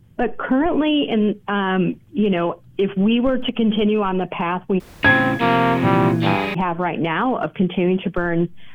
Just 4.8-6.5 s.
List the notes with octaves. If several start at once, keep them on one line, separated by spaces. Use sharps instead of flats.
A2 C#3 C4 G#6
C3 F3 A#3
A#2 E3 G3
G2 G3 G#4